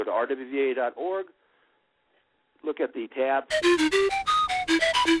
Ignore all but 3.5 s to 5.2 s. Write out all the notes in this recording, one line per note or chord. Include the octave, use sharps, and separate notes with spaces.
D#5
F4
D#4
G4
G5
D#6
F#5
E4
E5
B5
E4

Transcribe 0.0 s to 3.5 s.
to rwva.org. Look at the tabs